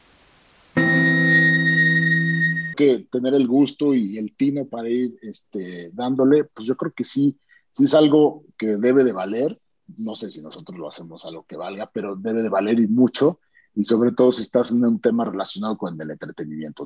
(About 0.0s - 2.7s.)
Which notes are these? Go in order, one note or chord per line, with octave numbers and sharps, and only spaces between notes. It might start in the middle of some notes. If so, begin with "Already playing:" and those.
E3 C4 A#6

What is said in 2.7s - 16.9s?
que tener el gusto y el tino para ir este, dándole, pues yo creo que sí, sí es algo que debe de valer. No sé si nosotros lo hacemos a lo que valga, pero debe de valer y mucho y sobre todo si estás en un tema relacionado con el entretenimiento,